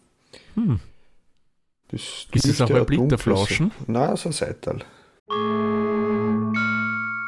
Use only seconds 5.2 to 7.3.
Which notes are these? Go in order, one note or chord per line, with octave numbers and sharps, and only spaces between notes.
A2 A3 G#4 C#6 D6
F6 C#7